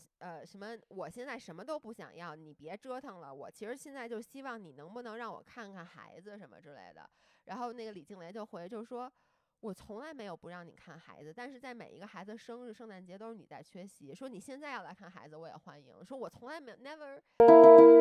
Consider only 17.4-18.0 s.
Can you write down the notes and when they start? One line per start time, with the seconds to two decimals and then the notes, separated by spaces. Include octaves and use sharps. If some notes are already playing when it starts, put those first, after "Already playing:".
Already playing: A#3 A#4
17.48 E4
17.63 E4
17.78 E4